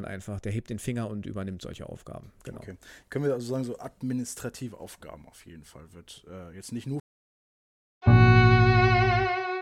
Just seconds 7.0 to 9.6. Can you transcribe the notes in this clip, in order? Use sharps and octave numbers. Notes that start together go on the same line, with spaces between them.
G#1 A#2 F#4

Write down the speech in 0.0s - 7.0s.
dann einfach, der hebt den Finger und übernimmt solche Aufgaben. Genau. Okay. Können wir also sagen, so administrative Aufgaben auf jeden Fall wird äh, jetzt nicht nur